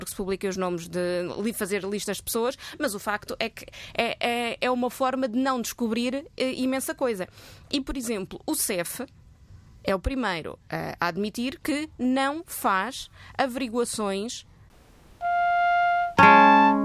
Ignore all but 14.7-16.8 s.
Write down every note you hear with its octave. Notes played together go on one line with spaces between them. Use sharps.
F5
G#3 C#4 A5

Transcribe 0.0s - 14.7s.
que se publiquem os nomes de fazer listas de pessoas, mas o facto é que é, é, é uma forma de não descobrir imensa coisa. E, por exemplo, o CEF, é o primeiro a admitir que não faz averiguações